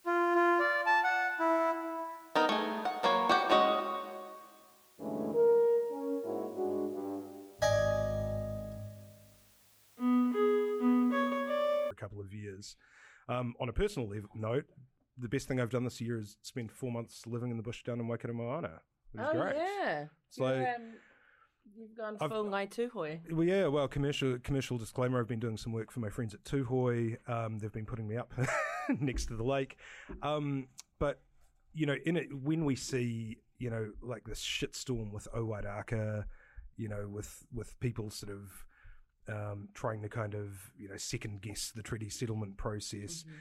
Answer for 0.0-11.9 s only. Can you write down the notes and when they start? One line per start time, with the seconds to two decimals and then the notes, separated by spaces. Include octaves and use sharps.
0.06 F4
0.35 F4
0.59 D5
0.86 A5
1.04 F#5
1.40 E4
2.35 B3 D#4 A#4
2.49 A3 G#4
2.85 F#5
3.03 F#3 A#3 B4 C#5
3.29 F#4 G4 F#5
3.50 G#3 C#4 F#4 D#5
5.00 D2 G2 E3 G#3 A3 C#4
5.34 A#4
5.91 C#4
6.23 G#2 A#3 E4 F#4 C#5
6.56 G2 G#3 D4 F#4
6.93 G2
7.62 G#1 D5 D#5 G#5
9.99 B3
10.33 G#4
10.80 B3
11.12 C#5
11.47 D5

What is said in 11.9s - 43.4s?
a couple of years. Um, on a personal level, note, the best thing I've done this year is spend four months living in the bush down in Waikaremoana. It was oh, great. yeah. So- You're, um, you've gone full Ngai Tuhoe. Well, yeah. Well, commercial commercial disclaimer. I've been doing some work for my friends at Tuhoe. Um, they've been putting me up next to the lake. Um, but you know, in it, when we see you know like this shitstorm with Owairaka, you know, with with people sort of um, trying to kind of you know second guess the treaty settlement process,